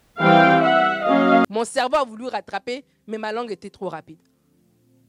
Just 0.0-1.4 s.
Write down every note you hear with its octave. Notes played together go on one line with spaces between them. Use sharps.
E3 G3 C4 F5 G5
E5 F#5
F#3 A#3 C#4 D#5 F5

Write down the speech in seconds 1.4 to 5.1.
Mon cerveau a voulu rattraper, mais ma langue était trop rapide.